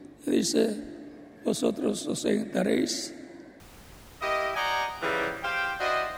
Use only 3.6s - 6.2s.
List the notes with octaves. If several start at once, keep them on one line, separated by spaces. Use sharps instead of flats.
A#3 E4 G4 D#5
C5 D5 D#5 F#5 G#5 A#5
G#2 C#3 E3 F3 G3
G4 C5 F5 G5
D4 E4 F#4 C5 D#5